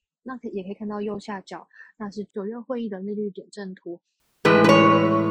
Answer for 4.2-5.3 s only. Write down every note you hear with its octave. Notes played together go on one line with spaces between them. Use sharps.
A2 E3 G#3 B4
B4
C#5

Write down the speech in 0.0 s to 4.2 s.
那可也可以看到右下角，那是九月会议的利率点阵图，